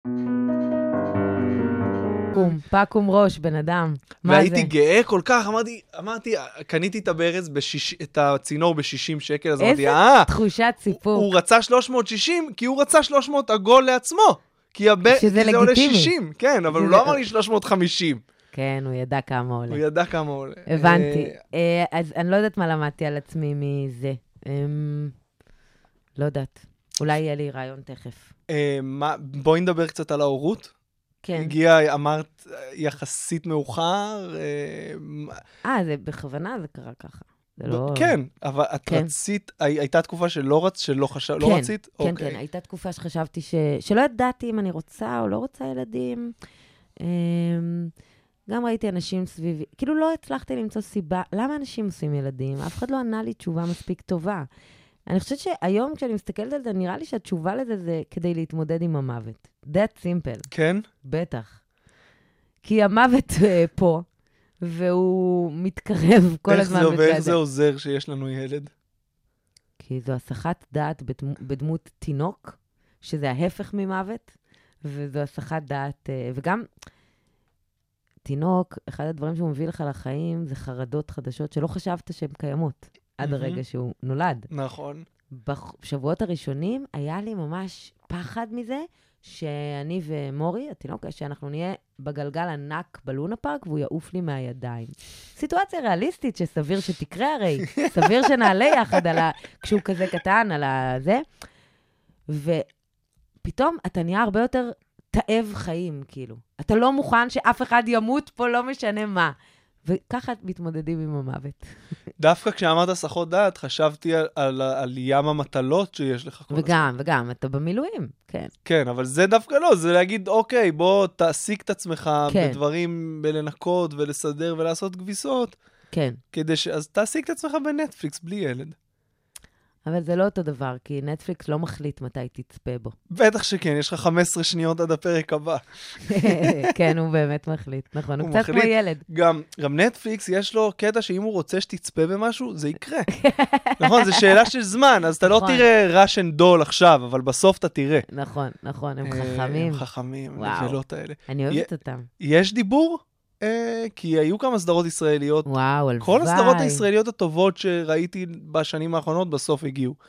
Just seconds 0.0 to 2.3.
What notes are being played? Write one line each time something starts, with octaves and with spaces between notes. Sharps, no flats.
B2
B3
D#4
D#4
G1
G2
B2
A#3
G2
G#3